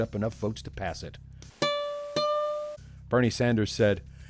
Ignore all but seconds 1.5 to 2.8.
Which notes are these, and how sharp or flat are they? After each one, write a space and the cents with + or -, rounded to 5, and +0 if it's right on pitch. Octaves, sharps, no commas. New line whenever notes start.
D5 -15
D5 +30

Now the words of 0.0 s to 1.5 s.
up enough votes to pass it.